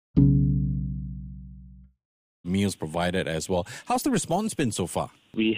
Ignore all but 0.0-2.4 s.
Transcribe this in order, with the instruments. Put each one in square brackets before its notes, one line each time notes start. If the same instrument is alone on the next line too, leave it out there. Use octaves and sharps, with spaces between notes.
[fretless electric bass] B1 C#3 C#4